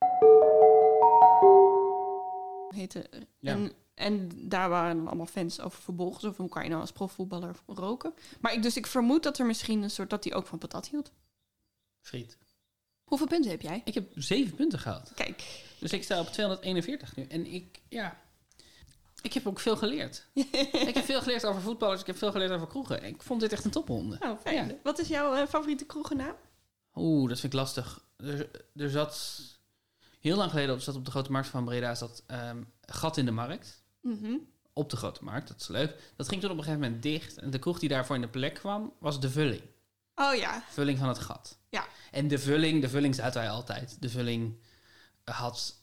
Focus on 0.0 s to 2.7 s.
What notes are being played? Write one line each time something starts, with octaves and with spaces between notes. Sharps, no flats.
F#5
A4
D#5
F#5
F#5
A#5
F#5
G4